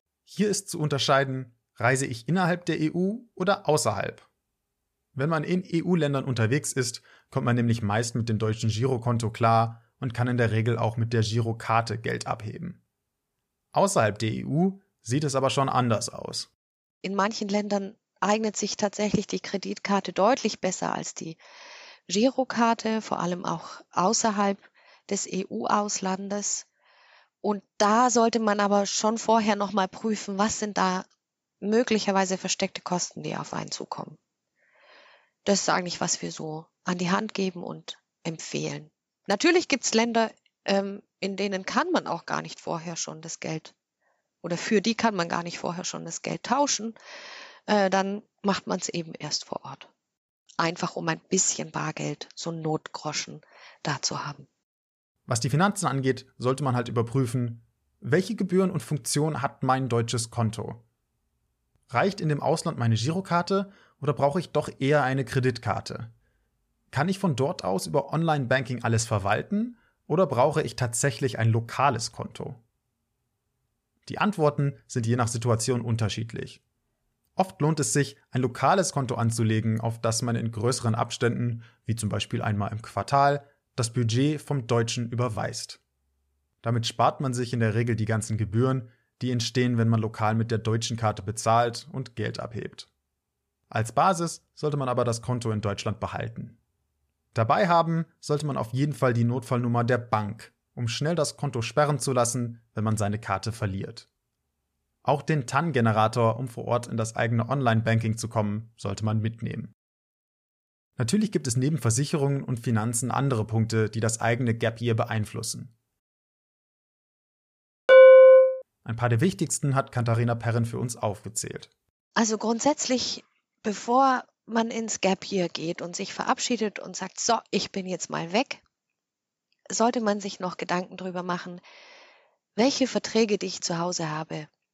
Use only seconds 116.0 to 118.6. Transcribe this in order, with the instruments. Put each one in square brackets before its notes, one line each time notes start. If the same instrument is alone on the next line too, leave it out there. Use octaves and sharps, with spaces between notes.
[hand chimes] C5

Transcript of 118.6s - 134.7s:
Ein paar der wichtigsten hat Katharina Perrin für uns aufgezählt. Also grundsätzlich, bevor man ins Gap Year geht und sich verabschiedet und sagt, so, ich bin jetzt mal weg, sollte man sich noch Gedanken darüber machen, welche Verträge, die ich zu Hause habe,